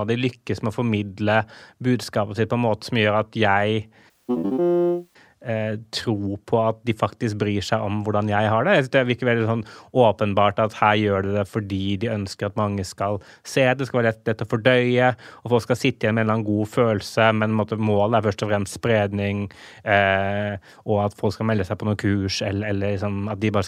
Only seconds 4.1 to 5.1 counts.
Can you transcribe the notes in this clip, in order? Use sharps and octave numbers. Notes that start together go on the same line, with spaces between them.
B2
E2
G2
C3
F3